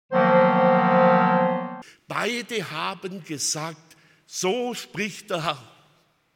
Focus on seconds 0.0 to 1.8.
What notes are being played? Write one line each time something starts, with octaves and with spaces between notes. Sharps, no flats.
D#3 F3 F#3 A#3 B3 C5